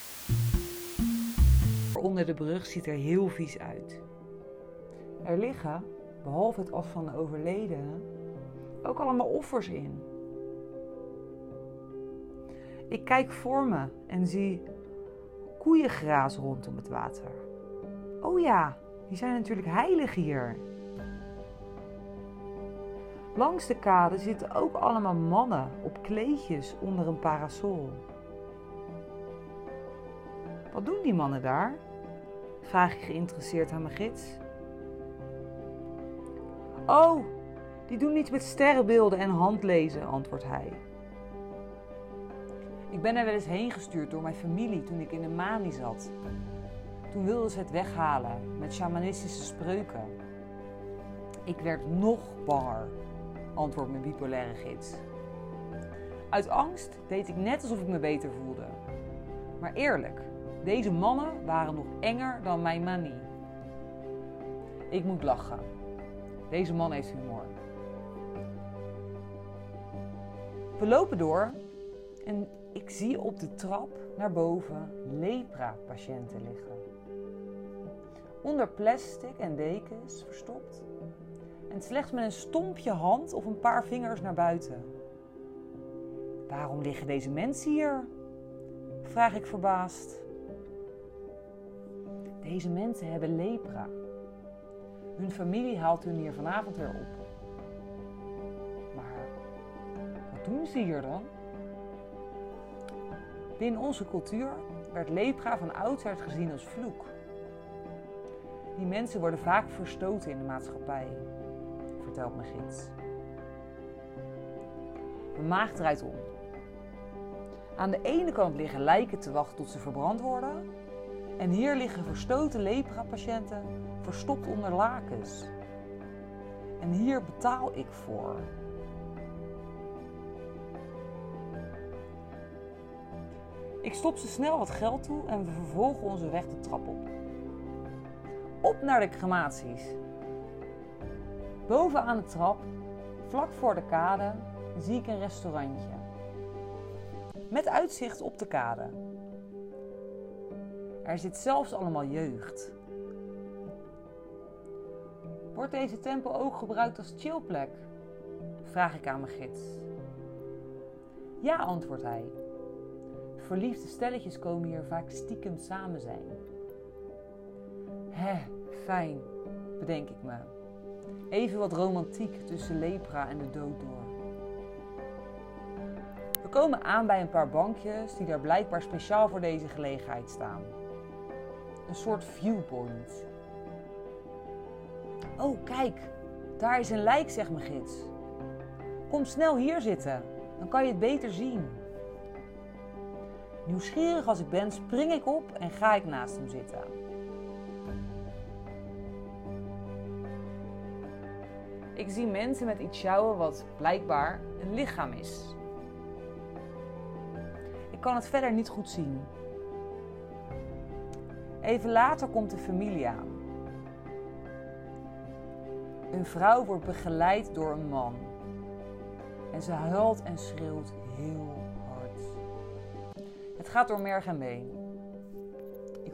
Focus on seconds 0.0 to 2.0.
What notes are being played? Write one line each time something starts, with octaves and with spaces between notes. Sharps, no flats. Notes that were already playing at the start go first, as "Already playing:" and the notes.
A#2
F4
A#3
C2 G2
A2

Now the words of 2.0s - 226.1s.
onder de brug ziet er heel vies uit. Er liggen, behalve het as van de overledene, ook allemaal offers in. Ik kijk voor me en zie koeiengraas rondom het water. Oh ja, die zijn natuurlijk heilig hier. Langs de kade zitten ook allemaal mannen op kleedjes onder een parasol. Wat doen die mannen daar? Vraag ik geïnteresseerd aan mijn gids. Oh, die doen iets met sterrenbeelden en handlezen, antwoordt hij. Ik ben er wel eens heen gestuurd door mijn familie toen ik in de mani zat. Toen wilden ze het weghalen met shamanistische spreuken. Ik werd nog banger, antwoordt mijn bipolaire gids. Uit angst deed ik net alsof ik me beter voelde. Maar eerlijk, deze mannen waren nog enger dan mijn manie. Ik moet lachen. Deze man heeft humor. We lopen door en ik zie op de trap naar boven lepra-patiënten liggen. Onder plastic en dekens verstopt. En slechts met een stompje hand of een paar vingers naar buiten. Waarom liggen deze mensen hier? Vraag ik verbaasd. Deze mensen hebben lepra. Hun familie haalt hun hier vanavond weer op. Maar wat doen ze hier dan? Binnen onze cultuur werd lepra van oudsher gezien als vloek. Die mensen worden vaak verstoten in de maatschappij, vertelt mijn gids. Mijn maag draait om. Aan de ene kant liggen lijken te wachten tot ze verbrand worden. En hier liggen verstoten lepra-patiënten verstopt onder lakens. En hier betaal ik voor. Ik stop ze snel wat geld toe en we vervolgen onze weg de trap op. Op naar de crematies. Boven aan de trap, vlak voor de kade, zie ik een restaurantje. Met uitzicht op de kade. Er zit zelfs allemaal jeugd. Wordt deze tempel ook gebruikt als chillplek? Vraag ik aan mijn gids. Ja, antwoordt hij. Verliefde stelletjes komen hier vaak stiekem samen zijn. Hè, fijn, bedenk ik me. Even wat romantiek tussen lepra en de dood door. We komen aan bij een paar bankjes die daar blijkbaar speciaal voor deze gelegenheid staan. Een soort viewpoint. Oh, kijk, daar is een lijk, zegt mijn gids. Kom snel hier zitten, dan kan je het beter zien. Nieuwsgierig als ik ben, spring ik op en ga ik naast hem zitten. Ik zie mensen met iets sjouwen wat blijkbaar een lichaam is. Ik kan het verder niet goed zien. Even later komt de familie aan. Een vrouw wordt begeleid door een man. En ze huilt en schreeuwt heel hard. Het gaat door merg en been. Ik